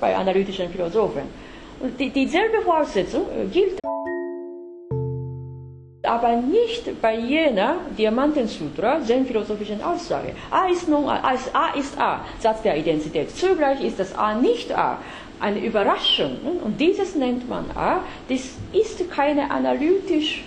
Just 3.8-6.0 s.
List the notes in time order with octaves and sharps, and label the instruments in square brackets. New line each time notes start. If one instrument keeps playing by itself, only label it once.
[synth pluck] C#4 [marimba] E5 A5 B5
[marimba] F4 A#6
[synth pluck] E2 C3 A4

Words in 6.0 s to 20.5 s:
aber nicht bei jener Diamantensutra, zen-philosophischen Aussage. A ist nun A, A ist A, Satz der Identität. Zugleich ist das A nicht A. Eine Überraschung. Und dieses nennt man A. Das ist keine analytisch